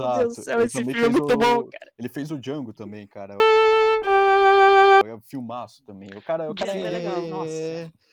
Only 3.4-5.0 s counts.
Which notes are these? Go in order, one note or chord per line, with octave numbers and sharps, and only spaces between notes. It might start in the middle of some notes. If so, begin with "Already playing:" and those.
Already playing: A4
G4